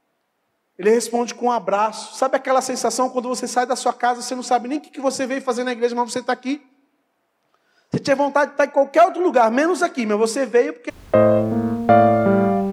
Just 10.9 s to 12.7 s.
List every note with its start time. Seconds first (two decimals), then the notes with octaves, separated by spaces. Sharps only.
11.14 A2 C5 D#5
11.52 A#3
11.89 A2 D5 F5
12.26 G3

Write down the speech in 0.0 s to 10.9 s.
Ele responde com um abraço. Sabe aquela sensação quando você sai da sua casa, você não sabe nem o que você veio fazer na igreja, mas você está aqui? Você tinha vontade de estar em qualquer outro lugar, menos aqui, mas você veio porque